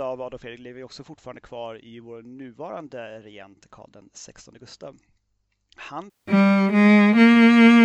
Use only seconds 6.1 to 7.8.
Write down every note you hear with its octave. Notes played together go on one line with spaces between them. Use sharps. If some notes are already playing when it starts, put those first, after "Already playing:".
G3
G#3
A#3